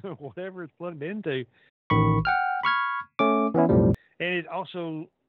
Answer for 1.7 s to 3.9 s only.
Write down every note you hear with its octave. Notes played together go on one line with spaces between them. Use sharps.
A1 D#3 B5 C#6
F#5 G5 F6
B5 C#6 F6 G#6
A3 C#4 D6
E3 B3 C#4 E4
B1 F2 A2 F3 G3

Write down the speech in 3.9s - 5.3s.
and it also